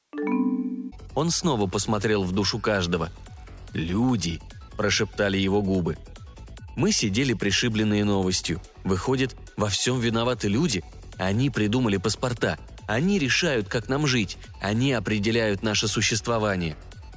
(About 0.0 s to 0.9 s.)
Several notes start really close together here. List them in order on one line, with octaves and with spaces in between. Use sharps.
D4 A4 G3 B3 C4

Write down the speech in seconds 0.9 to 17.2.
Он снова посмотрел в душу каждого. «Люди»,– прошептали его губы. Мы сидели пришибленные новостью. Выходит, во всем виноваты люди. Они придумали паспорта. Они решают, как нам жить. Они определяют наше существование.